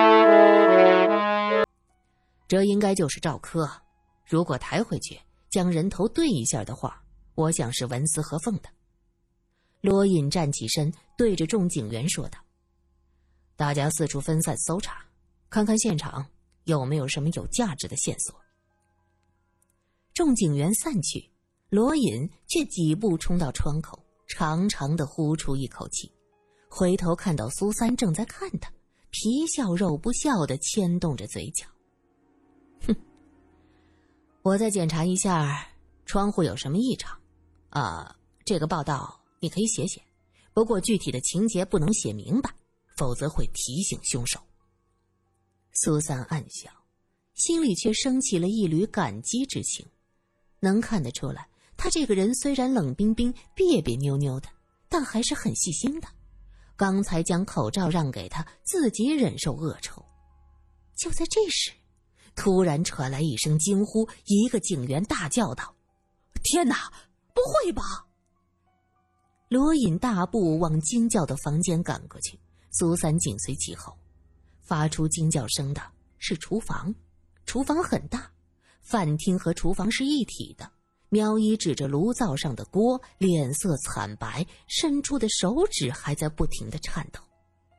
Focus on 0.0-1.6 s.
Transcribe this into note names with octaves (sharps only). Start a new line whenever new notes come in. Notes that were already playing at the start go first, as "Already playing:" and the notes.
Already playing: A3 E4 A4 E5
G#3
F#3
G#3
A4 C#5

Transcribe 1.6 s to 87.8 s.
这应该就是赵科，如果抬回去将人头对一下的话，我想是纹丝合缝的。罗隐站起身，对着众警员说道：“大家四处分散搜查，看看现场有没有什么有价值的线索。”众警员散去，罗隐却几步冲到窗口，长长的呼出一口气，回头看到苏三正在看他，皮笑肉不笑的牵动着嘴角。哼，我再检查一下窗户有什么异常，啊，这个报道你可以写写，不过具体的情节不能写明白，否则会提醒凶手。苏三暗笑，心里却升起了一缕感激之情。能看得出来，他这个人虽然冷冰冰、别别扭扭的，但还是很细心的。刚才将口罩让给他，自己忍受恶臭。就在这时。突然传来一声惊呼，一个警员大叫道：“天哪，不会吧！”罗隐大步往惊叫的房间赶过去，苏三紧随其后。发出惊叫声的是厨房，厨房很大，饭厅和厨房是一体的。苗一指着炉灶上的锅，脸色惨白，伸出的手指还在不停的颤抖。